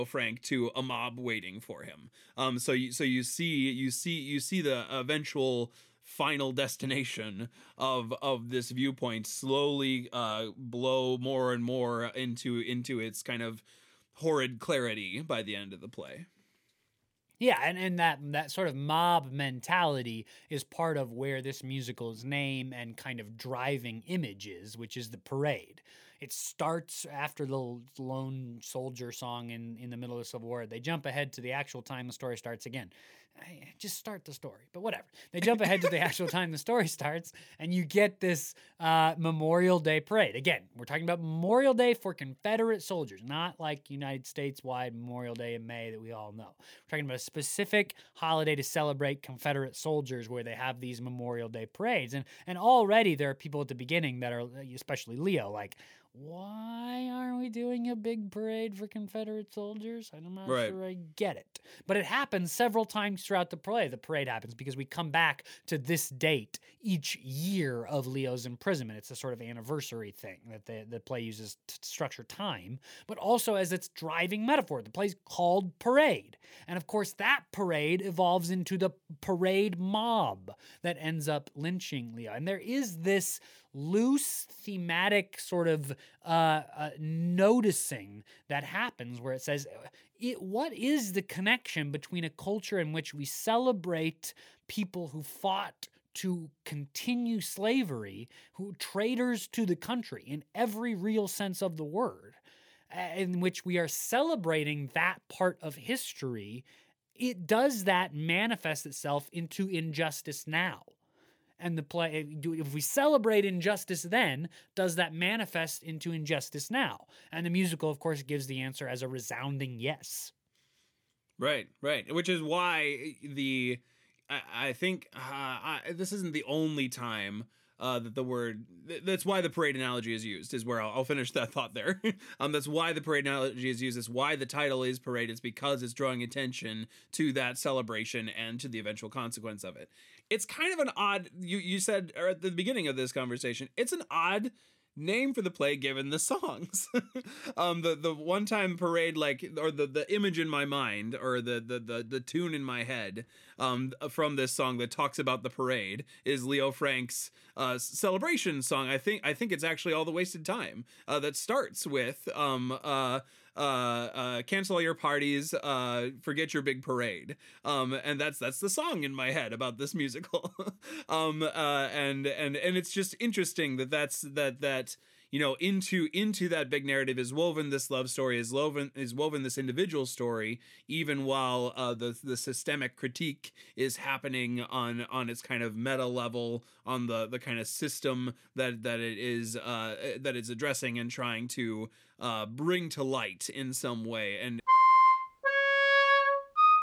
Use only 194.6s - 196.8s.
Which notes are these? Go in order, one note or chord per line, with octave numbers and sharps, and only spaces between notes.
C6
C#5
D#6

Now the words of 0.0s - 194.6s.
frank to a mob waiting for him. Um so you so you see you see you see the eventual final destination of of this viewpoint slowly uh blow more and more into into its kind of horrid clarity by the end of the play Yeah, and, and that that sort of mob mentality is part of where this musical's name and kind of driving image is, which is the parade. It starts after the lone soldier song in, in the middle of the Civil War. They jump ahead to the actual time the story starts again. I- Just start the story, but whatever. They jump ahead to the actual time the story starts, and you get this uh, Memorial Day parade. Again, we're talking about Memorial Day for Confederate soldiers, not like United States wide Memorial Day in May that we all know. We're talking about a specific holiday to celebrate Confederate soldiers where they have these Memorial Day parades. And and already there are people at the beginning that are especially Leo like why aren't we doing a big parade for Confederate soldiers? I'm not Right. sure I get it. But it happens several times throughout the play. The parade happens because we come back to this date each year of Leo's imprisonment. It's a sort of anniversary thing that the, the play uses to structure time, but also as its driving metaphor. The play's called Parade. And of course, that parade evolves into the parade mob that ends up lynching Leo. And there is this loose thematic sort of uh, uh, noticing that happens where it says, it, What is the connection between a culture in which we celebrate people who fought? To continue slavery, who traitors to the country in every real sense of the word, in which we are celebrating that part of history, it does that manifest itself into injustice now and the play if we celebrate injustice then does that manifest into injustice now and the musical of course gives the answer as a resounding yes Right, right. Which is why the I, I think uh, I, this isn't the only time uh, that the word th- that's why the parade analogy is used is where I'll, I'll finish that thought there. um, that's why the parade analogy is used. It's why the title is parade. It's because it's drawing attention to that celebration and to the eventual consequence of it. It's kind of an odd. You you said or at the beginning of this conversation. It's an odd name for the play given the songs. um the the one time parade like or the the image in my mind or the the the, the tune in my head um from this song that talks about the parade is Leo Frank's uh celebration song. I think I think it's actually all the wasted time uh that starts with um uh uh, uh, cancel all your parties, uh, forget your big parade. Um, and that's that's the song in my head about this musical. um, uh, and and and it's just interesting that that's that that you know into into that big narrative is woven this love story is woven is woven this individual story even while uh, the the systemic critique is happening on on its kind of meta level on the the kind of system that that it is uh, that it's addressing and trying to uh, bring to light in some way and